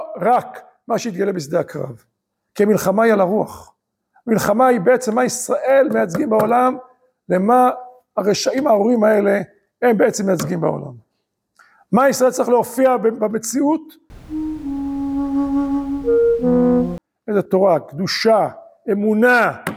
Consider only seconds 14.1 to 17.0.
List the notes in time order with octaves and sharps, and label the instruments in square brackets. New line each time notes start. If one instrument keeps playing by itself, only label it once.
[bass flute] D#4
C#4
[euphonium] A#4
[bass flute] F3 [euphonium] B3